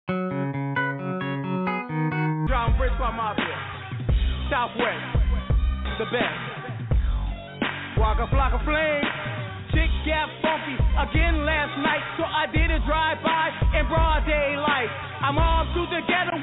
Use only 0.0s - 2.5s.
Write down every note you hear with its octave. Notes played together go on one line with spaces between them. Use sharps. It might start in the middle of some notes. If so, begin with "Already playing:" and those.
F#3
C#3
C#3
C#3 B4
F#3
C#3 C#5
F#3
B3 G#4
D#3
D#3 F#4